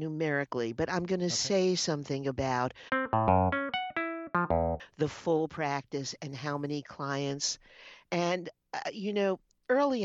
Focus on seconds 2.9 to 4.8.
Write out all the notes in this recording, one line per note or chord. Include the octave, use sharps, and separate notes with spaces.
C4
A2
F#2
C#4
F#5
E4
F3
E2